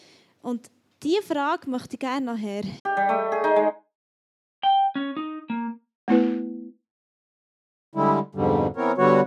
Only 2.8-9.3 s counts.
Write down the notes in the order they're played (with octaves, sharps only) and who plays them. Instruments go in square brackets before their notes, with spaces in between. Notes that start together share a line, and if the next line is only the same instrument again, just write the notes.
[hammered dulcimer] G4
G3
A3
G#4
D#4
G#3
[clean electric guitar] G5
C#4
D#4
A#3
[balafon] A3 B3 E4 B4
[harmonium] D3 G3 G#3 E4
F2 G#2 B2 D3 G3
E3 B3 C4 A#4 C#5
D3 G3 B3 F#4 C#5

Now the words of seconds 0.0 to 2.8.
Und diese Frage möchte ich gerne nachher